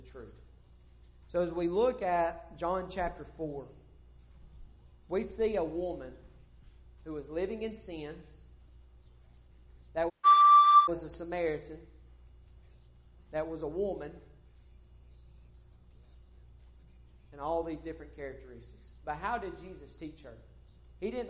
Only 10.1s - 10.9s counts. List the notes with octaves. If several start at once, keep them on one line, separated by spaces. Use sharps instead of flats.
D6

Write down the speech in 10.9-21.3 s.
was a Samaritan, that was a woman, and all these different characteristics. But how did Jesus teach her? He didn't